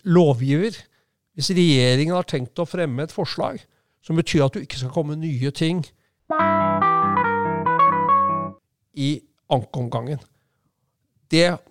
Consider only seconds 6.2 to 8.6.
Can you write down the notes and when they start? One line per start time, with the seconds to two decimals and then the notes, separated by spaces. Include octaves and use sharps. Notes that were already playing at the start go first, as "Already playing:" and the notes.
6.30 D#4
6.39 G2 E4
6.60 E3
6.82 E3 G4
7.03 G2
7.17 B4
7.24 G2 A#4
7.45 E3
7.66 E3 B4
7.79 C#5
7.87 G2
7.92 B4
8.08 G2 C#5
8.29 E3